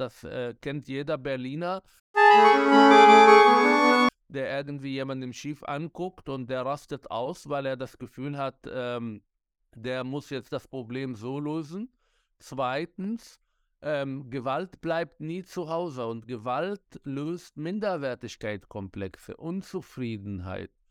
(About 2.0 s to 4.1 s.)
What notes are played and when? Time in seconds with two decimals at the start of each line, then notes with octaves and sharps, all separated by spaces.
2.16 G#4 A5
2.30 A3 B5
2.44 C#6
2.53 C#4
2.72 A3 B5
2.90 G#4 D6
3.08 A3 D6
3.27 G#4 C#6
3.45 B3
3.64 D4
3.82 B3